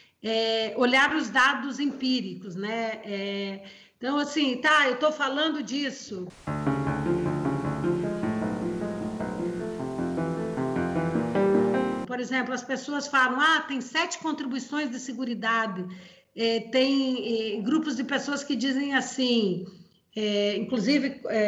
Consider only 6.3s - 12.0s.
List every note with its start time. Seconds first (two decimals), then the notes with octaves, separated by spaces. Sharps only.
6.47 D2
6.66 C#3
6.86 D2
7.06 F3
7.25 D2
7.45 C#3
7.64 D2
7.84 F3
8.03 G#3
8.23 A2
8.42 B1
8.62 F3
8.81 G#3
9.01 A2
9.20 B1
9.39 F3
9.59 A3
9.79 C3
9.98 F2
10.17 E3
10.37 A3
10.57 C3
10.76 F2
10.95 E3
11.15 A#2
11.35 G3
11.54 A#2
11.74 C4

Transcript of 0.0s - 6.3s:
é, olhar os dados empíricos, né? É, então, assim, tá, eu estou falando disso.